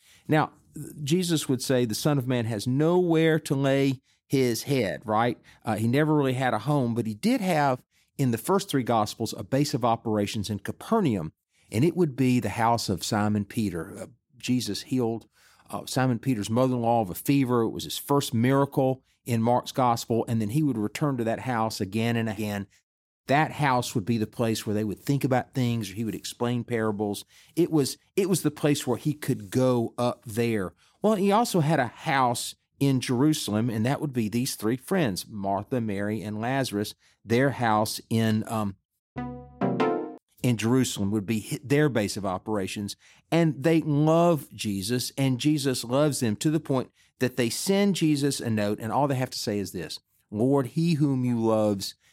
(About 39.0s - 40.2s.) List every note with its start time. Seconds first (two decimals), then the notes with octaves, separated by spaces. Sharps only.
39.16 C#2 B3
39.61 C3 E3 F#3 G3 A#3 C4
39.80 B3 C4 D#4 F4 A4 A#4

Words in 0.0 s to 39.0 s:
Now, Jesus would say the Son of Man has nowhere to lay his head, right? Uh, he never really had a home, but he did have in the first three gospels a base of operations in Capernaum, and it would be the house of Simon Peter. Uh, Jesus healed uh, Simon Peter's mother in law of a fever. It was his first miracle in Mark's gospel. And then he would return to that house again and again. That house would be the place where they would think about things or he would explain parables. It was, it was the place where he could go up there. Well, he also had a house in Jerusalem, and that would be these three friends, Martha, Mary, and Lazarus, their house in um,